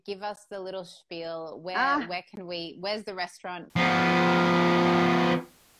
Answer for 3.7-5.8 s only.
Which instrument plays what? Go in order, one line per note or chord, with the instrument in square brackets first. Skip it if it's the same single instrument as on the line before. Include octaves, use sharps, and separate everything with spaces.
[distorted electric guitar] F3 B3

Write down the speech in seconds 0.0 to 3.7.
Give us the little spiel. Where ah. where can we? Where's the restaurant?